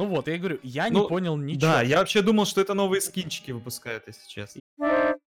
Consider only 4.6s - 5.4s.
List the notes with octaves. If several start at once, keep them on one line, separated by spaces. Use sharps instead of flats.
D4 D#4 C5 E5